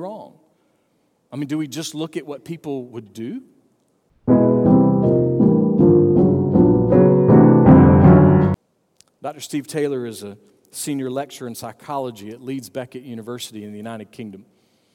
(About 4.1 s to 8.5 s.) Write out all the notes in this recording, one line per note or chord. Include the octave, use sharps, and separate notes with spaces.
B2 G#3 B3 E4 G#4
E2 C3 E3 G3 C4
C3 F3 A#3 D#4
A2 E3 G3 A#3 D4
G#1 G2 D3 F3 A#3
G1 F#2 C#3 F#3
A#1 A#2 F#3 B3 D4
C#3 F#3 B3
C3 E3 A3 D4 F#4
F1 F2 D3 G3 C4
G1 F#2 D3 F#3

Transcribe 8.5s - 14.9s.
Dr. Steve Taylor is a senior lecturer in psychology at Leeds Beckett University in the United Kingdom.